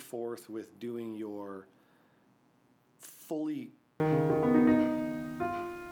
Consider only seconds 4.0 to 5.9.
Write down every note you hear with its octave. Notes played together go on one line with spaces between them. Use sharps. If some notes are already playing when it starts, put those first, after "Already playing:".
Already playing: D#3
C#3
D#3
B3
D#4
D#4
F4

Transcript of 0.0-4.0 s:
forth with doing your fully.